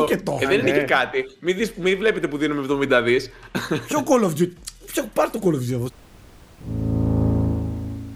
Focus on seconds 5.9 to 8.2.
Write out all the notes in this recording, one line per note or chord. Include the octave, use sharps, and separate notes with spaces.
A1 E2